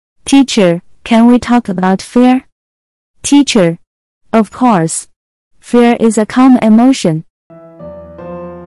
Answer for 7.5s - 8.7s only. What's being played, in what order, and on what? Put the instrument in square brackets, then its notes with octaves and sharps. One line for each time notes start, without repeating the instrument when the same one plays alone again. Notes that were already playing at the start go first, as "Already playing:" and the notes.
Already playing: [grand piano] E3 E5
E2 D5
F3 C5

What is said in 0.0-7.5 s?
teacher, can we talk about fear? Teacher, of course. Fear is a common emotion.